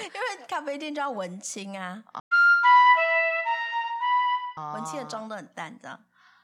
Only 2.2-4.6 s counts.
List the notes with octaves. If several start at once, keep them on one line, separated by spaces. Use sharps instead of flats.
F6
B5
E5
A#5
B5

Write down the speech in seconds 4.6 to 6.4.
文青的妆都很淡，这样